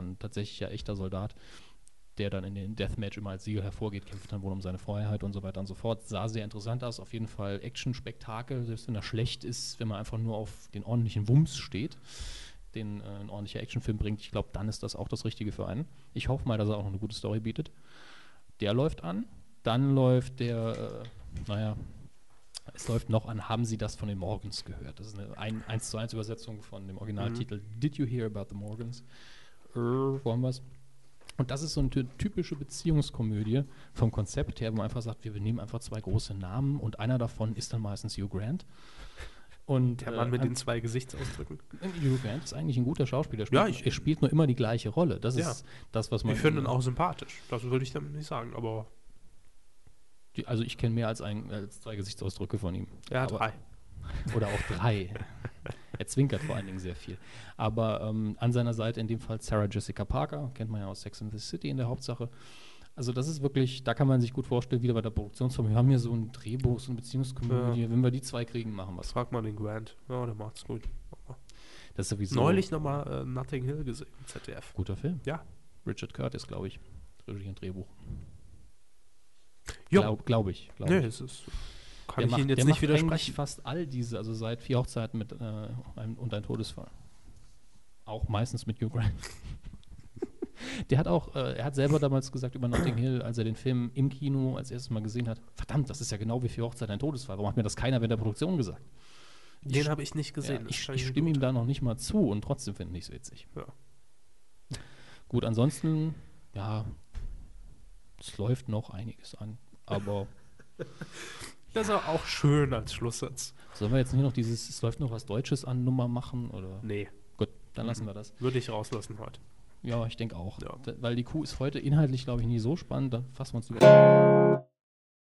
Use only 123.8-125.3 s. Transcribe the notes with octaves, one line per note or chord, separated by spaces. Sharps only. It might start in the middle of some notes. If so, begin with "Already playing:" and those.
C#3 F3 G#3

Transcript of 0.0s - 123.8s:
ein tatsächlicher echter Soldat, der dann in den Deathmatch immer als Sieger hervorgeht, kämpft dann wohl um seine Freiheit und so weiter und so fort. Sah sehr interessant aus, auf jeden Fall Action-Spektakel, selbst wenn er schlecht ist, wenn man einfach nur auf den ordentlichen Wumms steht, den äh, ein ordentlicher Actionfilm bringt, ich glaube, dann ist das auch das Richtige für einen. Ich hoffe mal, dass er auch noch eine gute Story bietet. Der läuft an. Dann läuft der, äh, naja, es läuft noch an, haben Sie das von den Morgans gehört? Das ist eine 1 zu 1 Übersetzung von dem Originaltitel Did You Hear About the Morgans? Äh, wo haben wir's? Und das ist so eine ty- typische Beziehungskomödie vom Konzept her, wo man einfach sagt, wir nehmen einfach zwei große Namen und einer davon ist dann meistens Hugh Grant. Und Der Mann mit äh, den zwei Gesichtsausdrücken. Hugh Grant ist eigentlich ein guter Schauspieler. Er Ja, spielt, ich- er spielt nur immer die gleiche Rolle. Das Ja. ist das, was man. Ich finde ihn auch sympathisch. Das würde ich damit nicht sagen, aber Die, also ich kenne mehr als, ein, als zwei Gesichtsausdrücke von ihm. hat Aber- drei. Oder auch drei. er zwinkert vor allen Dingen sehr viel. Aber ähm, an seiner Seite in dem Fall Sarah Jessica Parker, kennt man ja aus Sex and the City in der Hauptsache. Also das ist wirklich, da kann man sich gut vorstellen, wieder bei der Produktionsform. Wir haben hier so ein Drehbuch, so eine Beziehungskomödie. Wenn wir die zwei kriegen, machen wir Was es. fragt man den Grant? Ja, der macht's gut. Das ist sowieso Neulich nochmal äh, Notting Hill gesehen, ZDF. guter Film. Ja. Richard Curtis, glaube ich. Regie und Drehbuch. Glaube glaub ich. Glaub Nee, ich. es ist. Kann der ich macht, Ihnen jetzt der nicht macht widersprechen. fast all diese, also seit vier Hochzeiten mit äh, einem, und ein Todesfall. Auch meistens mit Hugh Grant. der hat auch, äh, er hat selber damals gesagt über Notting Hill, als er den Film im Kino als erstes Mal gesehen hat, verdammt, das ist ja genau wie vier Hochzeiten ein Todesfall. Warum hat mir das keiner während der Produktion gesagt? Den habe ich nicht gesehen. Ja, ich ich stimme ihm da noch nicht mal zu und trotzdem finde ich es witzig. Ja. Gut, ansonsten, ja, es läuft noch einiges an, aber Das ist auch schön als Schlusssatz. sollen wir jetzt nicht noch dieses, es läuft noch was Deutsches an Nummer machen oder? Nee, Gut, dann lassen wir das. würde ich rauslassen heute. Ja, ich denke auch. Ja. Da- Weil die Kuh ist heute inhaltlich, glaube ich, nie so spannend, dann fassen wir uns lieber